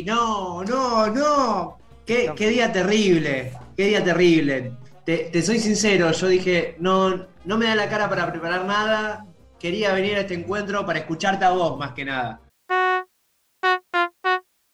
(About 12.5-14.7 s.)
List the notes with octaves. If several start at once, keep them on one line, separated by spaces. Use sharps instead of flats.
F#4
F#4
F4
F#4